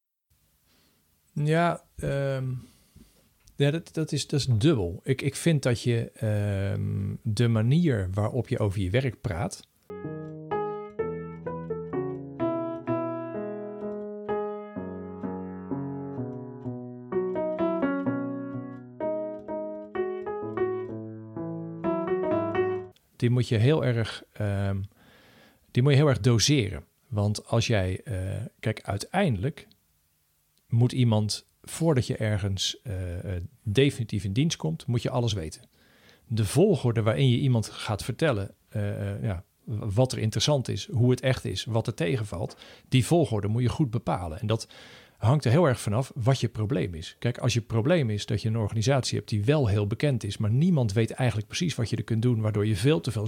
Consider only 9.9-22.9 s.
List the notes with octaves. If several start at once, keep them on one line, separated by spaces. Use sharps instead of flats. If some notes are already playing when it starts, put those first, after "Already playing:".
Already playing: F#2 G#4
D#3
G#3 G#4
E2 A4
E2 B4
A4
C#3 F#4
B2 E4
B2 E4
G#3
G#3
G#3 G#4
F#2
F#2
C#3
B2
B2
F#3 F#4
D#4
F#3 E4
C#4
B2 C#4
B2
G#3 D#4
G#3 D#4
G#3 F#4
G#4
A2
F#4
A2
E3
F#3 E4
F#4
D#4
G#2 E4
F#4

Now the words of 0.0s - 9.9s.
Ja, um... Ja, dat, dat, is, dat is dubbel. Ik, ik vind dat je um, de manier waarop je over je werk praat,